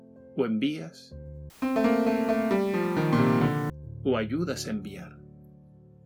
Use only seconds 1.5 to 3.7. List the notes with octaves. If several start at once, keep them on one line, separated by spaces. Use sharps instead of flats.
C4
A3
A#3
A3
A3
G3
F3
D#3
A#2
C3
D3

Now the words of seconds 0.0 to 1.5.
o envías,